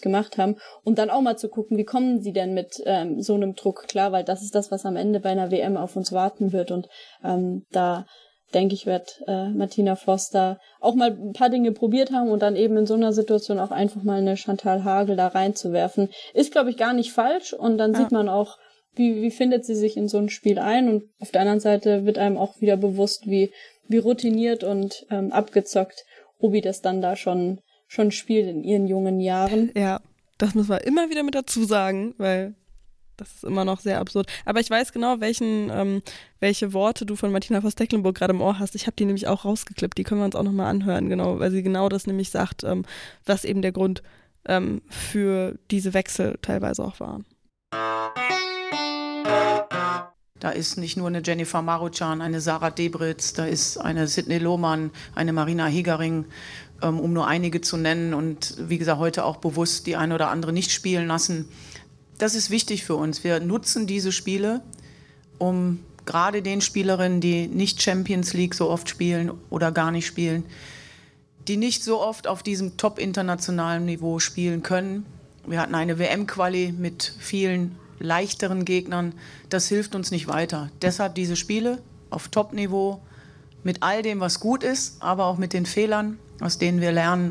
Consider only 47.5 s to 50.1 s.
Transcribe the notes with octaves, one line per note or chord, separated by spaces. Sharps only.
A2
B3
F#4
D4
A#2 G#3
B2 F3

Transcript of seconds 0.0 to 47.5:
gemacht haben. Und dann auch mal zu gucken, wie kommen sie denn mit ähm, so einem Druck klar, weil das ist das, was am Ende bei einer WM auf uns warten wird. Und ähm, da denke ich, wird äh, Martina Foster auch mal ein paar Dinge probiert haben und dann eben in so einer Situation auch einfach mal eine Chantal Hagel da reinzuwerfen. Ist, glaube ich, gar nicht falsch und dann ja. sieht man auch, wie, wie findet sie sich in so ein Spiel ein und auf der anderen Seite wird einem auch wieder bewusst, wie, wie routiniert und ähm, abgezockt Ruby das dann da schon, schon spielt in ihren jungen Jahren. Ja, das muss man immer wieder mit dazu sagen, weil das ist immer noch sehr absurd. Aber ich weiß genau, welchen, ähm, welche Worte du von Martina Voss-Tecklenburg gerade im Ohr hast. Ich habe die nämlich auch rausgeklippt. Die können wir uns auch nochmal anhören, genau, weil sie genau das nämlich sagt, ähm, was eben der Grund ähm, für diese Wechsel teilweise auch waren.